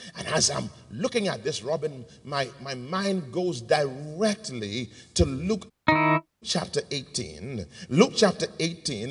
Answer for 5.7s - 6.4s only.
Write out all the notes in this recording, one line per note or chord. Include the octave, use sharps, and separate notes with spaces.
D#3 D#4 E4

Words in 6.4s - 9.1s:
chapter 18. Luke chapter 18